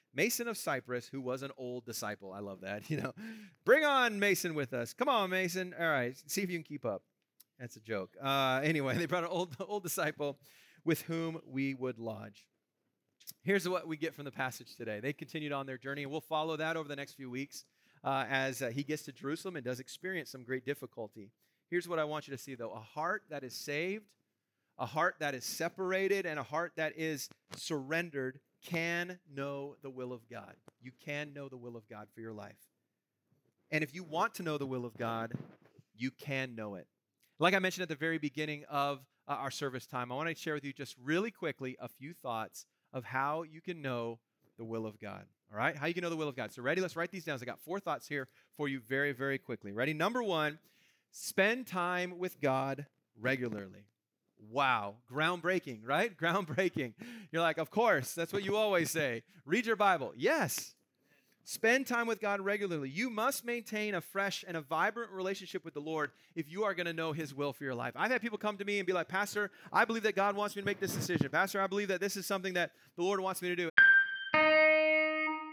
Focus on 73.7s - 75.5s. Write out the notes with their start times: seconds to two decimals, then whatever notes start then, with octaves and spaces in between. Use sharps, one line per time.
73.78 G6
74.34 D#4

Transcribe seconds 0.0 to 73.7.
Mason of Cyprus, who was an old disciple. I love that. You know, bring on Mason with us. Come on, Mason. All right, see if you can keep up. That's a joke. Uh, anyway, they brought an old, old disciple with whom we would lodge. Here's what we get from the passage today. They continued on their journey, and we'll follow that over the next few weeks uh, as uh, he gets to Jerusalem and does experience some great difficulty. Here's what I want you to see, though a heart that is saved, a heart that is separated, and a heart that is surrendered can know the will of God. You can know the will of God for your life. And if you want to know the will of God, you can know it. Like I mentioned at the very beginning of uh, our service time, I want to share with you just really quickly a few thoughts of how you can know the will of God. All right? How you can know the will of God. So, ready? Let's write these down. I got four thoughts here for you very, very quickly. Ready? Number one, Spend time with God regularly. Wow, groundbreaking, right? Groundbreaking. You're like, of course, that's what you always say. Read your Bible. Yes. Spend time with God regularly. You must maintain a fresh and a vibrant relationship with the Lord if you are going to know His will for your life. I've had people come to me and be like, Pastor, I believe that God wants me to make this decision. Pastor, I believe that this is something that the Lord wants me to do.